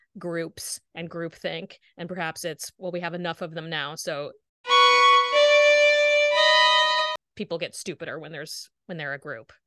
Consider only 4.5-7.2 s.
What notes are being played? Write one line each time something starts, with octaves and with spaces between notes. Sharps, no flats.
B4 C#6
D5
D#5 B5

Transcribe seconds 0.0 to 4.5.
groups and groupthink. And perhaps it's, well, we have enough of them now. So